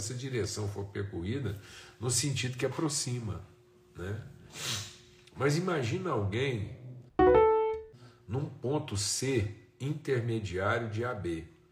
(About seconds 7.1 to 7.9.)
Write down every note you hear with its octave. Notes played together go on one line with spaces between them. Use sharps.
F#4
B4
A4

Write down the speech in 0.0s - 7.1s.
essa direção for percorrida no sentido que aproxima. Né? Mas imagina alguém